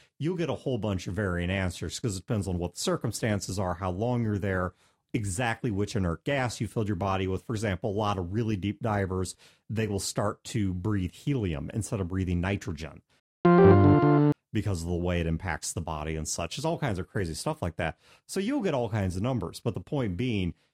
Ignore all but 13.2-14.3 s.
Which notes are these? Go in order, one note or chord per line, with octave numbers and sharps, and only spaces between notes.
F3 F4
G4
G2
F4
D3
D3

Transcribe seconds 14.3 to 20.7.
because of the way it impacts the body and such. There's all kinds of crazy stuff like that. So you'll get all kinds of numbers. But the point being,